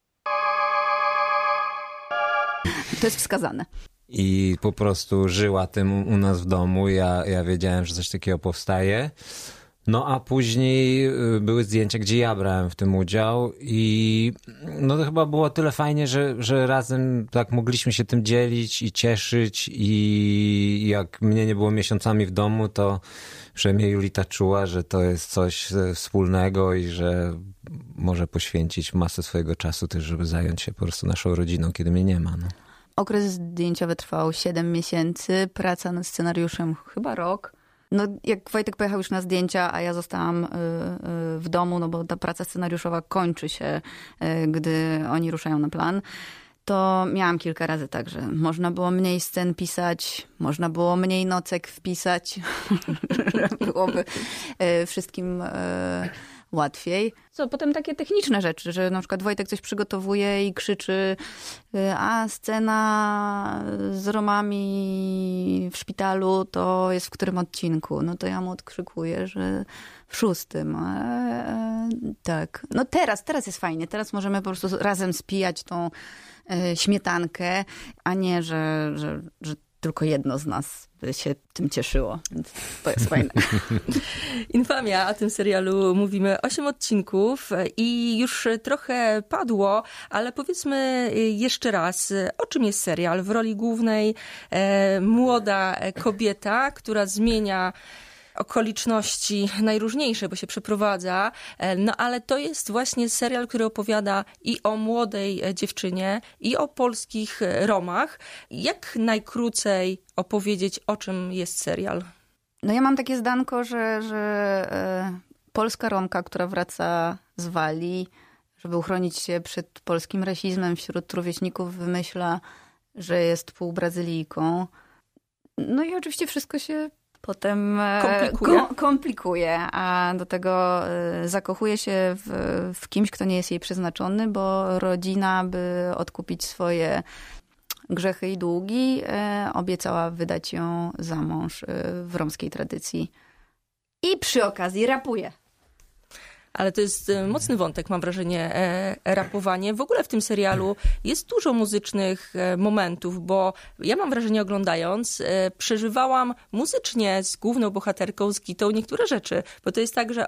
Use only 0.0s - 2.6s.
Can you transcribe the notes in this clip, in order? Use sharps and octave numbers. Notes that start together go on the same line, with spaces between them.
D5 G#5 C6 C#6 D#6
D5 F5 G#5